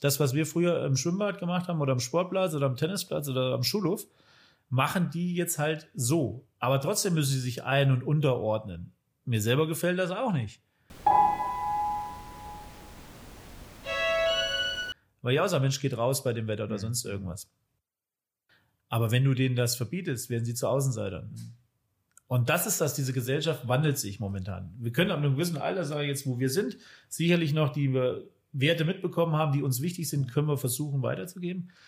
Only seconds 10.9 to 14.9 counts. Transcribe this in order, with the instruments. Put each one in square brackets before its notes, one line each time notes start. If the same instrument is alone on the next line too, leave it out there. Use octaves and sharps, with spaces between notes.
[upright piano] G#5 B5
[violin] C#5 E5
F#6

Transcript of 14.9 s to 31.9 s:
Weil ja, unser Mensch geht raus bei dem Wetter oder sonst irgendwas. Aber wenn du denen das verbietest, werden sie zu Außenseitern. Und das ist das, diese Gesellschaft wandelt sich momentan. Wir können ab einem gewissen Alter, sage ich jetzt, wo wir sind, sicherlich noch die Werte mitbekommen haben, die uns wichtig sind, können wir versuchen weiterzugeben.